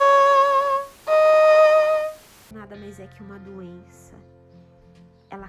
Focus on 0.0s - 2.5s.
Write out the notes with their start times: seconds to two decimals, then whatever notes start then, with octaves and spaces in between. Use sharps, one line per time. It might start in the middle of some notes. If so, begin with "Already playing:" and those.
Already playing: C#5
1.09 D#5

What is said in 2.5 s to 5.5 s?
nada mais é que uma doença. Ela